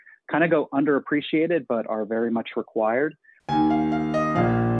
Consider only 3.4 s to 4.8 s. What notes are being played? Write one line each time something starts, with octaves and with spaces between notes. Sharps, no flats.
D#2 D#3 G#5
F5
F5
D#5
A#1 A#2 F3 F5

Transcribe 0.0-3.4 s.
kind of go underappreciated, but are very much required.